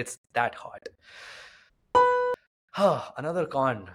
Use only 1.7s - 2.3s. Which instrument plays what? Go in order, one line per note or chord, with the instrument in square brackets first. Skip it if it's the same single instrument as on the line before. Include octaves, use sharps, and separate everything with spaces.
[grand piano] B4 B5